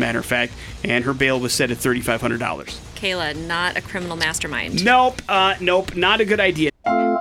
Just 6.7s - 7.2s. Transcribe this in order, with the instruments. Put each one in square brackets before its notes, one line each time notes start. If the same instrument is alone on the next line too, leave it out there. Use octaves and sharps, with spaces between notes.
[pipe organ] A3 C4 F4 A4 [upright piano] F5